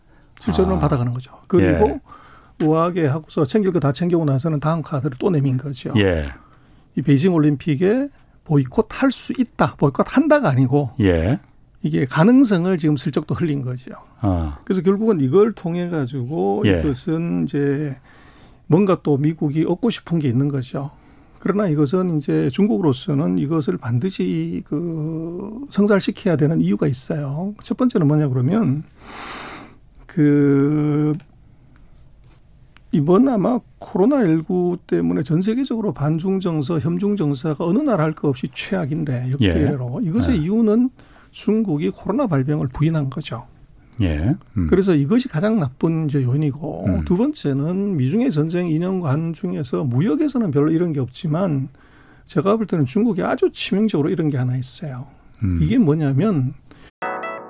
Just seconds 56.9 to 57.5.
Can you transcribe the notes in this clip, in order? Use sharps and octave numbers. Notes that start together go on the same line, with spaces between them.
A2 F#3 B3 D#4 E5
E5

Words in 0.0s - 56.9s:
실제로는 아. 받아가는 거죠. 그리고 예. 우아하게 하고서 챙길 거 다 챙기고 나서는 다음 카드를 또 내민 거죠. 예. 이 베이징 올림픽에 보이콧 할 수 있다. 보이콧 한다가 아니고 예. 이게 가능성을 지금 슬쩍 또 흘린 거죠. 아. 그래서 결국은 이걸 통해 가지고 예. 이것은 이제 뭔가 또 미국이 얻고 싶은 게 있는 거죠. 그러나 이것은 이제 중국으로서는 이것을 반드시 그 성살시켜야 되는 이유가 있어요. 첫 번째는 뭐냐 그러면 그 이번 아마 코로나19 때문에 전 세계적으로 반중 정서, 협중 정서가 어느 나라 할 것 없이 최악인데 역대로 예. 이것의 예. 이유는 중국이 코로나 발병을 부인한 거죠. 예. 음. 그래서 이것이 가장 나쁜 이제 요인이고 음. 두 번째는 미중의 전쟁 2년간 중에서 무역에서는 별로 이런 게 없지만 제가 볼 때는 중국이 아주 치명적으로 이런 게 하나 있어요. 음. 이게 뭐냐면